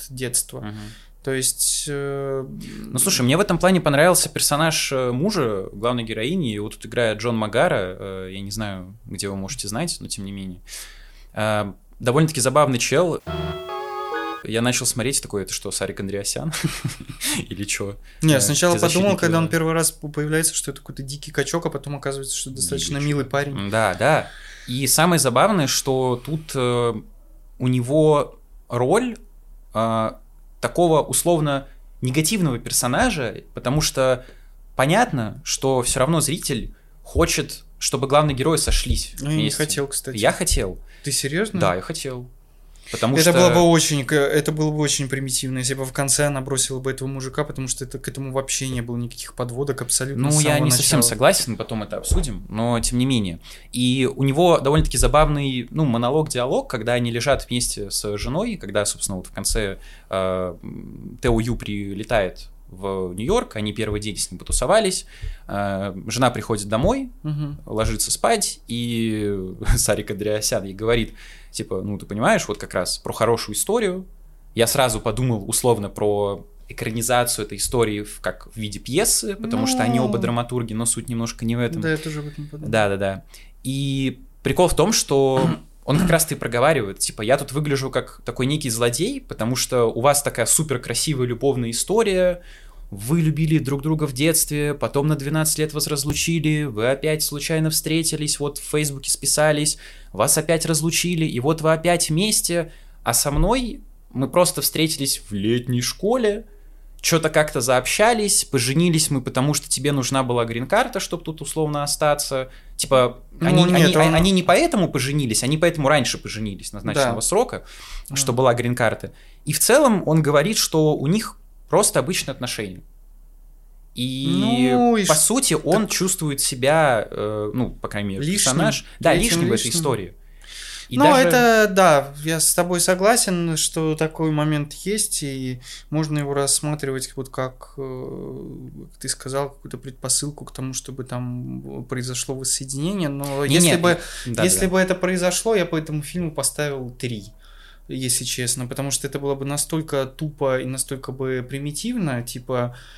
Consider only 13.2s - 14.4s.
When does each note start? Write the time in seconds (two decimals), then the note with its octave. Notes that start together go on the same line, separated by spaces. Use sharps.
13.27 D#2 F3 F#4 E5
13.69 G#4 C#5 D#6
14.12 E4 A#4 D#6 F#6 G#6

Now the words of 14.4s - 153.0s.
Я начал смотреть такой, это что, Сарик Андреасян? Или что? Не, сначала подумал, когда он первый раз появляется, что это какой-то дикий качок, а потом оказывается, что достаточно милый парень. Да, да. И самое забавное, что тут у него роль такого условно негативного персонажа, потому что понятно, что все равно зритель хочет, чтобы главные герои сошлись. Ну, я не хотел, кстати. Я хотел. Ты серьезно? Да, я хотел. Потому это что... было бы очень, это было бы очень примитивно, если бы в конце она бросила бы этого мужика, потому что это к этому вообще не было никаких подводок абсолютно. Ну, я не начала. совсем согласен, потом это обсудим, но тем не менее. И у него довольно-таки забавный, ну, монолог-диалог, когда они лежат вместе с женой, когда, собственно, вот в конце э, Тео Ю прилетает в Нью-Йорк, они первый день с ним потусовались, э, жена приходит домой, угу. ложится спать, и Сарик Андреасян ей говорит, типа, ну ты понимаешь, вот как раз про хорошую историю, я сразу подумал условно про экранизацию этой истории в, как в виде пьесы, потому ну... что они оба ну. драматурги, но суть немножко не в этом. Да, я тоже об этом подумал. Да, да, да. И прикол в том, что он как раз-то и проговаривает, типа, я тут выгляжу как такой некий злодей, потому что у вас такая супер красивая любовная история, вы любили друг друга в детстве, потом на 12 лет вас разлучили, вы опять случайно встретились, вот в Фейсбуке списались, вас опять разлучили, и вот вы опять вместе, а со мной мы просто встретились в летней школе, что-то как-то заобщались, поженились мы, потому что тебе нужна была грин-карта, чтобы тут условно остаться. Типа, ну, они, нет, они, он... они не поэтому поженились, они поэтому раньше поженились назначенного да. срока, что mm. была грин-карта. И в целом он говорит, что у них просто обычные отношения. И ну, по и сути он так... чувствует себя, э, ну, по крайней мере, лишним, персонаж, да, лишним, лишним в этой истории. И ну, даже... это, да, я с тобой согласен, что такой момент есть, и можно его рассматривать вот как, э, ты сказал, какую-то предпосылку к тому, чтобы там произошло воссоединение, но не, если, нет, бы, да, если да. бы это произошло, я по этому фильму поставил три если честно, потому что это было бы настолько тупо и настолько бы примитивно, типа